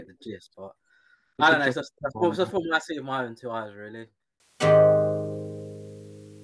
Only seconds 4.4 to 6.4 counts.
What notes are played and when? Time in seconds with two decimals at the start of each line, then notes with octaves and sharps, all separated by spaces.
4.60 G#2 D#3 C4 D#4 G4 F#5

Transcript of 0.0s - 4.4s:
get the gist. But I don't know. It's just, that's, that's, that's what I see with my own two eyes, really.